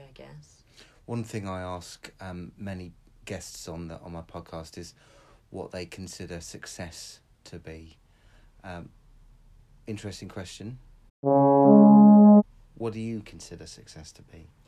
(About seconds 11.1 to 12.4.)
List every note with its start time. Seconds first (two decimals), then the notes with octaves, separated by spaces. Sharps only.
11.25 C#3
11.67 G#3